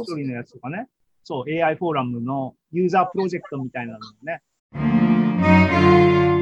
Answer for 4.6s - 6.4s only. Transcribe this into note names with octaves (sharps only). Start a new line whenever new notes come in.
D2 F3 A#3
F#2 F#3 D#4
F#2 D3 F4